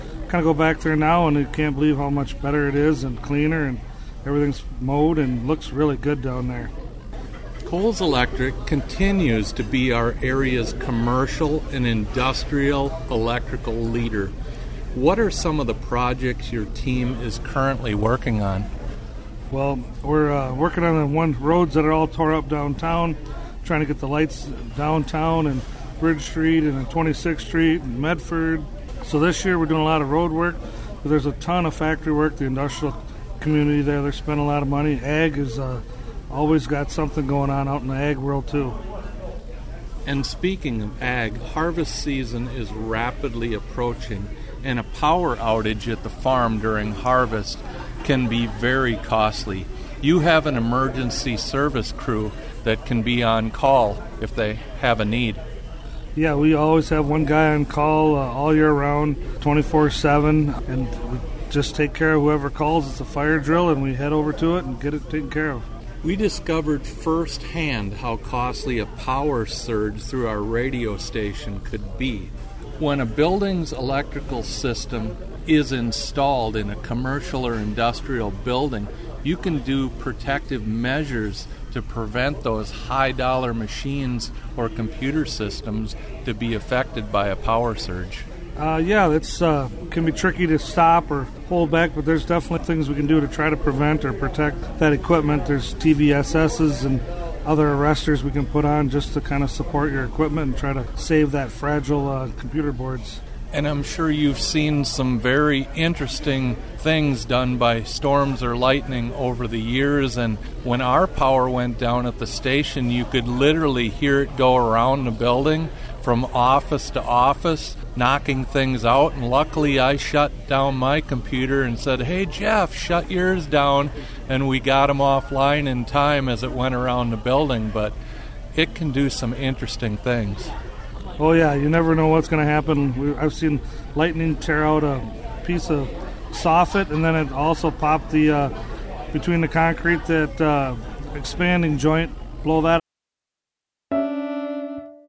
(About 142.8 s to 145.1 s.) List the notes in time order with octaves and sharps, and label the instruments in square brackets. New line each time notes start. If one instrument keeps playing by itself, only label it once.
[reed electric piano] C#4 [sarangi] D4 [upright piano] E5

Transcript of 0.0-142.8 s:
kind of go back there now, and we can't believe how much better it is and cleaner, and everything's mowed and looks really good down there. Coles Electric continues to be our area's commercial and industrial electrical leader. What are some of the projects your team is currently working on? Well, we're uh, working on the one roads that are all tore up downtown, trying to get the lights downtown and Bridge Street and 26th Street and Medford. So this year we're doing a lot of road work, but there's a ton of factory work. The industrial community there, they're spending a lot of money. Ag is uh, always got something going on out in the ag world too. And speaking of ag, harvest season is rapidly approaching, and a power outage at the farm during harvest can be very costly. You have an emergency service crew that can be on call if they have a need. Yeah, we always have one guy on call uh, all year round, 24 7, and we just take care of whoever calls. It's a fire drill, and we head over to it and get it taken care of. We discovered firsthand how costly a power surge through our radio station could be. When a building's electrical system is installed in a commercial or industrial building, you can do protective measures to prevent those high dollar machines or computer systems to be affected by a power surge. Uh, yeah, it's uh, can be tricky to stop or hold back, but there's definitely things we can do to try to prevent or protect that equipment. There's TVSSs and other arresters we can put on just to kind of support your equipment and try to save that fragile uh, computer boards. And I'm sure you've seen some very interesting things done by storms or lightning over the years. And when our power went down at the station, you could literally hear it go around the building from office to office, knocking things out. And luckily, I shut down my computer and said, Hey, Jeff, shut yours down. And we got them offline in time as it went around the building. But it can do some interesting things. Oh yeah, you never know what's going to happen. We, I've seen lightning tear out a piece of soffit, and then it also popped the uh, between the concrete that uh, expanding joint, blow that